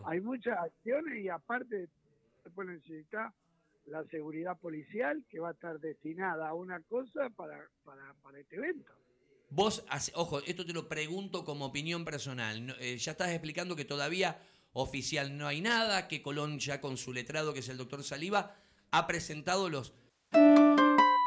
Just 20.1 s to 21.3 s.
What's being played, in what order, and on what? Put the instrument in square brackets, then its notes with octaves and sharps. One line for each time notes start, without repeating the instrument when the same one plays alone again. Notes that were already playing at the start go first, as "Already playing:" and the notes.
[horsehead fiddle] D4 [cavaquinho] E5
[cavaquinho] D6
C5
B5